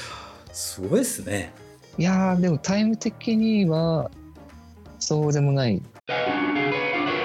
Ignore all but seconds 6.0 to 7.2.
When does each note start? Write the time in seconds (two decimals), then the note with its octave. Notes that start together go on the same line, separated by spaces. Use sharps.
6.09 B4 D#5 F5 F#5 G#5
6.26 C#4 D4 F4 F#4
6.55 D3 G#4 F5
6.72 B4 C#5
6.93 D4 F4 F5
7.06 F#4 A#4 B4 C#5 E5 F#5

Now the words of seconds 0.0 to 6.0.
すごいですね。いやー、でもタイム的には、そうでもない、